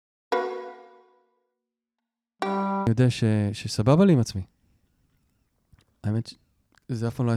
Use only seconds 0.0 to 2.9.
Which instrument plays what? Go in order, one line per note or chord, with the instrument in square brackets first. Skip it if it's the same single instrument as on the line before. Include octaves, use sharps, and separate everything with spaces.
[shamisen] A#3 F#4 B4
[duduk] G3 [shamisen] G4